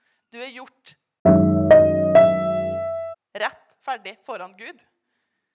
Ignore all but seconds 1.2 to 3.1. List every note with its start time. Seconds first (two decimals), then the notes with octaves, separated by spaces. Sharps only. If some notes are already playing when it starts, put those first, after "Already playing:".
1.25 F#2 D#3 G#3 E5
1.71 D#5
2.15 E5